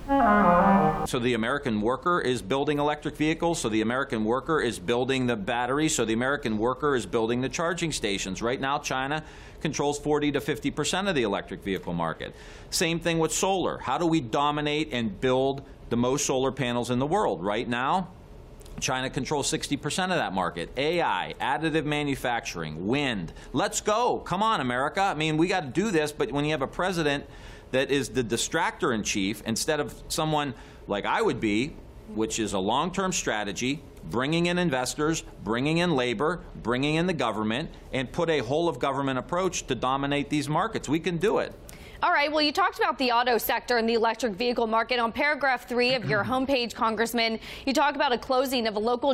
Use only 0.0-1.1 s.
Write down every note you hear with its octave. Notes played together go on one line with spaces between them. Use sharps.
C#4
A#3
G#3
F3
G3
D#3